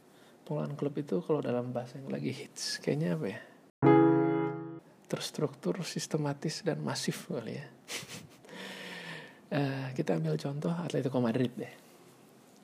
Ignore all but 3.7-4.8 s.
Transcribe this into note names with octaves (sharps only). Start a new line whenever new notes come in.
C#3 E3 G#4